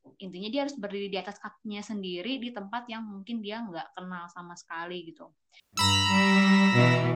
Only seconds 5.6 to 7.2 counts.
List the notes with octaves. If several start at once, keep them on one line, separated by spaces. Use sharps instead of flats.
G2 A#5 B5 E6
G3
B2 E3